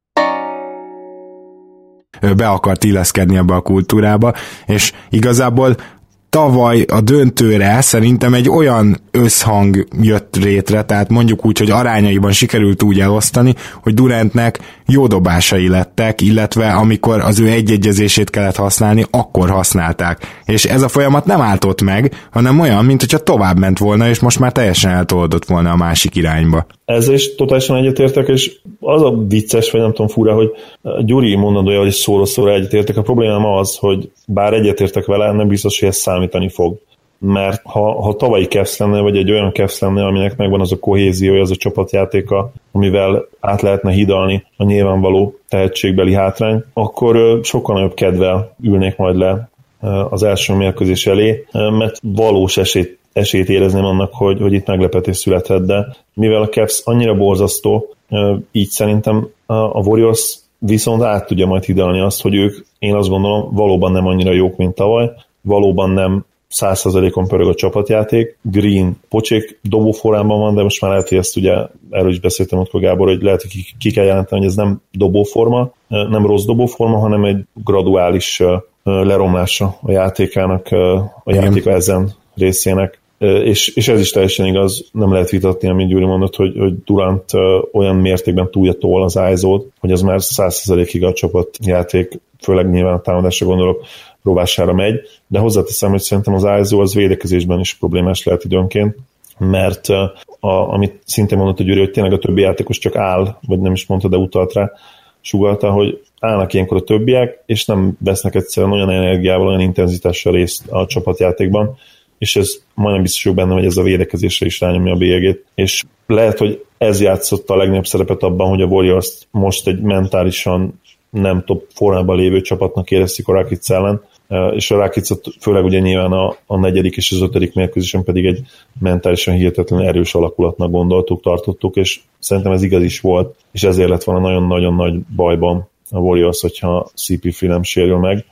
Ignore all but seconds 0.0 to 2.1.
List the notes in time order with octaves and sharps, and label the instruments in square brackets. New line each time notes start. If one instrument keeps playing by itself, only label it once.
[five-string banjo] F#3 C#4 D#4 D5 A#5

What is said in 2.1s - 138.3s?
be akart illeszkedni ebbe a kultúrába, és igazából tavaly a döntőre szerintem egy olyan összhang jött rétre, tehát mondjuk úgy, hogy arányaiban sikerült úgy elosztani, hogy Durantnek jó dobásai lettek, illetve amikor az ő egyegyezését kellett használni, akkor használták. És ez a folyamat nem áltott meg, hanem olyan, mint hogyha tovább ment volna, és most már teljesen eltoldott volna a másik irányba. Ez is totálisan egyetértek, és az a vicces, vagy nem tudom fura, hogy Gyuri mondandója, hogy szóra-szóra egyetértek. A problémám az, hogy bár egyetértek vele, nem biztos, hogy ez számítani fog mert ha, ha tavalyi Cavs lenne, vagy egy olyan Cavs lenne, aminek megvan az a kohéziója, az a csapatjátéka, amivel át lehetne hidalni a nyilvánvaló tehetségbeli hátrány, akkor sokkal nagyobb kedvel ülnék majd le az első mérkőzés elé, mert valós esélyt, esélyt érezném annak, hogy, hogy itt meglepetés születhet, de mivel a Cavs annyira borzasztó, így szerintem a Warriors viszont át tudja majd hidalni azt, hogy ők, én azt gondolom, valóban nem annyira jók, mint tavaly, valóban nem 100%-on pörög a csapatjáték. Green pocsék dobóformában van, de most már lehet, hogy ezt ugye erről is beszéltem ott Gábor, hogy lehet, hogy ki, ki kell jelenteni, hogy ez nem dobóforma, nem rossz dobóforma, hanem egy graduális leromlása a játékának, a játéka ezen részének. És, és ez is teljesen igaz, nem lehet vitatni, amit Gyuri mondott, hogy, hogy Durant olyan mértékben túlja tol az ISO-t, hogy az már 100%-ig a csapatjáték, főleg nyilván a támadásra gondolok, rovására megy, de hozzáteszem, hogy szerintem az ISO az védekezésben is problémás lehet időnként, mert a, amit szintén mondott a Gyuri, hogy tényleg a többi játékos csak áll, vagy nem is mondta, de utalt rá, sugalta, hogy állnak ilyenkor a többiek, és nem vesznek egyszerűen olyan energiával, olyan intenzitással részt a csapatjátékban, és ez majdnem biztos jó benne, hogy ez a védekezésre is rányomja a bélyegét. És lehet, hogy ez játszott a legnagyobb szerepet abban, hogy a Warriors most egy mentálisan nem top formában lévő csapatnak érezték a Rakic ellen, és a Rakicot főleg ugye nyilván a, a negyedik és az ötödik mérkőzésen pedig egy mentálisan hihetetlen erős alakulatnak gondoltuk, tartottuk, és szerintem ez igaz is volt, és ezért lett volna nagyon-nagyon nagy bajban a Warriors, hogyha CP3 nem sérül meg.